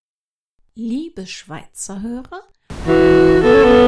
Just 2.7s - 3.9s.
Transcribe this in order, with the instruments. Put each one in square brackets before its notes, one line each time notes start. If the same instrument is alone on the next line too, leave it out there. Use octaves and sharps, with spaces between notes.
[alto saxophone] E3 [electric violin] F#4
[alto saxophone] B3 [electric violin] A4
[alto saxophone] C#4
B3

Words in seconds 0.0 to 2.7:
Liebe Schweizer Hörer,